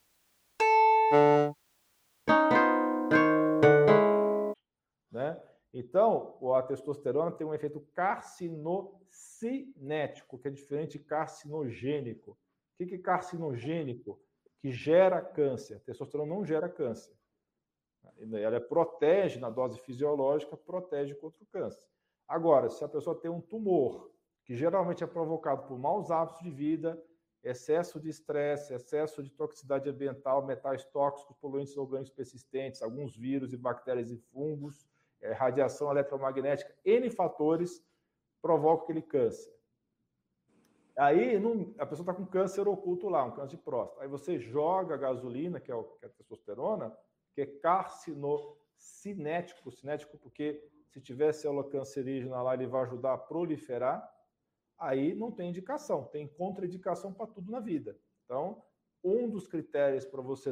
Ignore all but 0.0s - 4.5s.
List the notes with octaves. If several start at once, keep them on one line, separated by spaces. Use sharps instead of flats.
A4
D3
C#4 D#4 C#5
B3 F4 C5
D#3 C5 C#5
D3 F#5
G#3 C#4 E4